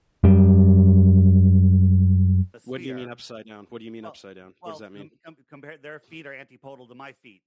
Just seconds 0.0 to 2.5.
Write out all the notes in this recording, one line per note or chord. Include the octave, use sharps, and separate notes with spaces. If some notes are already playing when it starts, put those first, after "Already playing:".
F#2 G3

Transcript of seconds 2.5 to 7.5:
a sphere. What do you mean upside down? What do you mean Well- upside down? Well, what does that mean? com- com- compare their feet are antipodal to my feet.